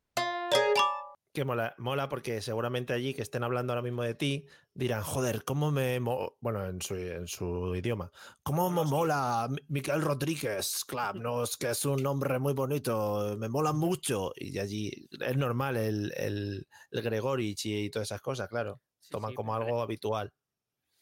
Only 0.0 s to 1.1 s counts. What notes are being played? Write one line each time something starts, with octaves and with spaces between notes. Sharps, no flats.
F4
G#4 A#4 C#5 D5
G#5 A5 B5 D6